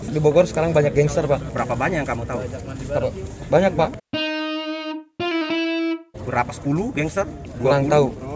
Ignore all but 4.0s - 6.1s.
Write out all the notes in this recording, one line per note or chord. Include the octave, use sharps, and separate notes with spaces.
D#4
F4
E4
D#4
E4